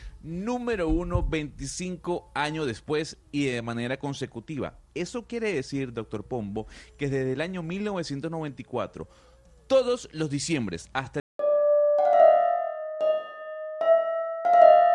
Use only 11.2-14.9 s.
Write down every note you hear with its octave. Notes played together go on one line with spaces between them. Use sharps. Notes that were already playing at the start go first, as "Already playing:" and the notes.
D5
F#5
F5
E5
D#5
D#5
E5
F5
E5
D#5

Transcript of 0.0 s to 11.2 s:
número uno 25 años después y de manera consecutiva. Eso quiere decir, doctor Pombo, que desde el año 1994, todos los diciembres hasta